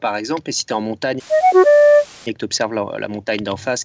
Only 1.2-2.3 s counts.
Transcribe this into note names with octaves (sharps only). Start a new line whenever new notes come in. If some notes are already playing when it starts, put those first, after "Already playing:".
D#5
F#5
F#4
D5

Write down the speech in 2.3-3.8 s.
et que tu observes la, montagne d'en face